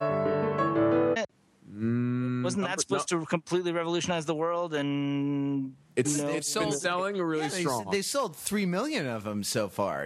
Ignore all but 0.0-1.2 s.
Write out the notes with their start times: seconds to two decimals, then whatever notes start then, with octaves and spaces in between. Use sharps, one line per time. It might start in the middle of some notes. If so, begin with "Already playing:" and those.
Already playing: D3 C#5 E5
0.09 G2
0.25 D3
0.42 A3
0.58 E3 C#5
0.75 A2 D5
0.91 B3